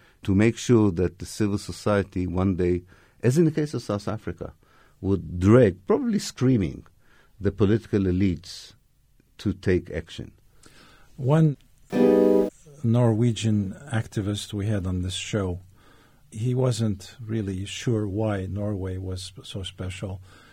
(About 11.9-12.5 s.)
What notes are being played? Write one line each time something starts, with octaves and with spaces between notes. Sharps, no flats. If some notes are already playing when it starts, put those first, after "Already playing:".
G3 B3 D#4 G#4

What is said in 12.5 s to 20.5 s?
Norwegian activist we had on this show, he wasn't really sure why Norway was so special.